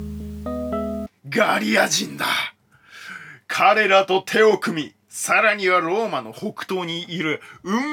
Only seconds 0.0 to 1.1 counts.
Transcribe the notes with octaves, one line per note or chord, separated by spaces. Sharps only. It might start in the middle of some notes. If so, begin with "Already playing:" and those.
Already playing: D#2 G#3
G#3
B3 D#5
G#3 E5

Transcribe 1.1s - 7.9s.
ガリア人だ彼らと手を組みさらにはローマの北東にいるウ